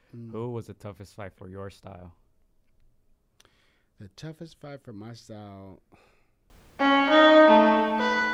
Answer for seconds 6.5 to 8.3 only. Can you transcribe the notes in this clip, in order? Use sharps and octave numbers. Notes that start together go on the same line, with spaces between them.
C#4
D#4
A3
B4